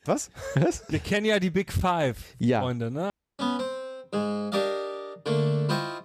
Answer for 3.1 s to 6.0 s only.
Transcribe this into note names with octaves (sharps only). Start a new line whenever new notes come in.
B3 C#4
C4
G#2 G#3
D4 G4 A#4 D5 D#5 F5
D3 A3 A#3
E4 F4 C5 D#5 G5 C#6